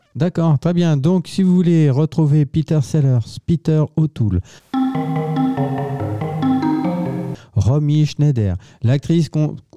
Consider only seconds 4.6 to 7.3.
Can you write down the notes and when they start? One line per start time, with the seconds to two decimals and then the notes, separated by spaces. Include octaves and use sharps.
4.74 C4
4.95 D#3
5.16 D#3
5.36 C4
5.57 C#3
5.78 C#3
6.00 G#2
6.21 D#3
6.42 C4
6.62 D#4
6.84 F3
7.06 C3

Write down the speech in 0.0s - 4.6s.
D'accord, très bien. Donc, si vous voulez retrouver Peter Sellers, Peter O'Toole,